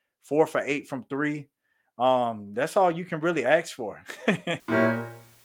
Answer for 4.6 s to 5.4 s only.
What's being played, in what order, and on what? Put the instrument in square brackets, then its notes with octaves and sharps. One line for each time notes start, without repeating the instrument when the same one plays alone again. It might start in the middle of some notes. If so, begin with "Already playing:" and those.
[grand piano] A#2 [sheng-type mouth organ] E4 G4 A#4 C#5